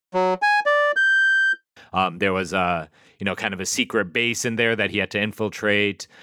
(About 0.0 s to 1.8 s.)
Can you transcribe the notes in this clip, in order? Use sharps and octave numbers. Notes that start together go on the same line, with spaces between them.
F#3
G#5
D5
G6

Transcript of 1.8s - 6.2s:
Um, there was a, you know, kind of a secret base in there that he had to infiltrate.